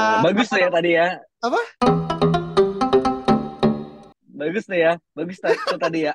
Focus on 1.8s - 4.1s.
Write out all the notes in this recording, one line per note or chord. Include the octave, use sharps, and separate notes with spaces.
B3
E2 C4
E4
E2
F4
G3 G4
C4
C3
C4
D2 C4
D2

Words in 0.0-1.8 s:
oh, bagus ya tadi ya. apa?